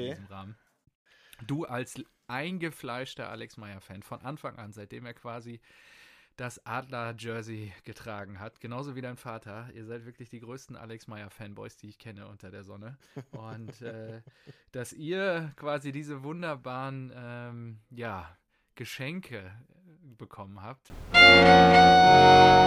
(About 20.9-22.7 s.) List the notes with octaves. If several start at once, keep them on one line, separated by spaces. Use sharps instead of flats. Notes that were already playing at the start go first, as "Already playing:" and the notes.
F2 F3 A#3 C#4 F5
F#5
F#5
F#2 C#3 F#3 A#3 D#4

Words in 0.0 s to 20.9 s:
in diesem Rahmen. Du als eingefleischter Alex Meyer-Fan von Anfang an, seitdem er quasi das Adler-Jersey getragen hat, genauso wie dein Vater. Ihr seid wirklich die größten Alex Meyer-Fanboys, die ich kenne unter der Sonne. Und äh, dass ihr quasi diese wunderbaren, ähm, ja, Geschenke äh, bekommen habt.